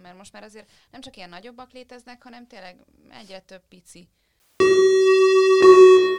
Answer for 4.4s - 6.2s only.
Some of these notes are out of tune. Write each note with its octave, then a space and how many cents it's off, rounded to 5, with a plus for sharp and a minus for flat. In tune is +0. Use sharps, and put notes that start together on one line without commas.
F#4 +45
F#4 +10